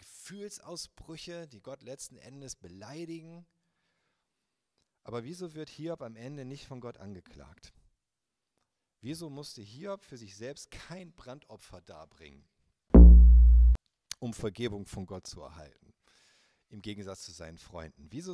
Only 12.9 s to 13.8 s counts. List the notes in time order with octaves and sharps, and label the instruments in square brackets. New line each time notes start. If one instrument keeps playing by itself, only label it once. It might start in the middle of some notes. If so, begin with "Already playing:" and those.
[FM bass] A#1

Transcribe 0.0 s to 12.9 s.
Gefühlsausbrüche, die Gott letzten Endes beleidigen. Aber wieso wird Hiob am Ende nicht von Gott angeklagt? Wieso musste Hiob für sich selbst kein Brandopfer darbringen,